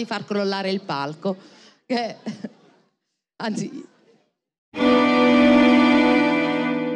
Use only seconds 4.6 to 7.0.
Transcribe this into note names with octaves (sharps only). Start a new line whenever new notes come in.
E3 B3 D4 D#4 B4 D5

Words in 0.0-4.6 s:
di far crollare il palco. Che- Anzi...